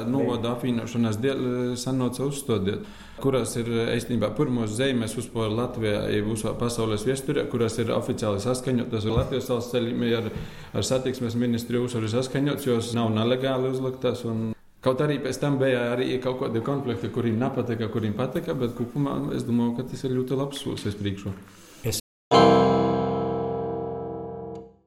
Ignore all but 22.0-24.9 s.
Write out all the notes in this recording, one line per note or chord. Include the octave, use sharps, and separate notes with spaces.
C2 F2 E3 G5 C6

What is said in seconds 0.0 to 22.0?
novada apvienošanās dēļ sanoca uzstādīt, kurās ir īstenībā pirmos zemes uzpār Latvijā, visā pasaules viesturē, kurās ir oficiāli saskaņotas ar Latvijas valsts ceļiem, ar, ar satiksmes ministriju uzsvaru saskaņots, jos nav nelegāli uzliktas. Un... Kaut arī pēc tam bija arī kaut kādi konflikti, kuriem nepatika, kuriem patika, bet kopumā es domāju, ka tas ir ļoti labs solis priekšā. Es